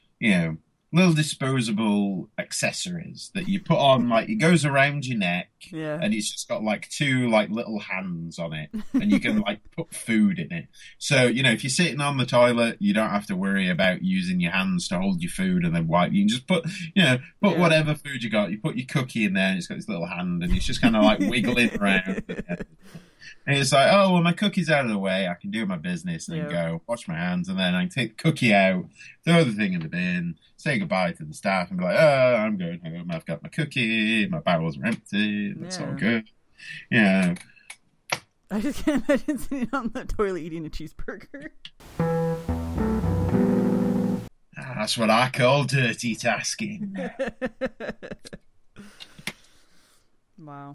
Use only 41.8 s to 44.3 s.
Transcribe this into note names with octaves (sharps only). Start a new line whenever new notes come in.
E3
E2
B1 F3 A3
B1 F#2 E3
A#2 F3 G3 B3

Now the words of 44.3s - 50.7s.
Ah, that's what i call dirty tasking. Wow.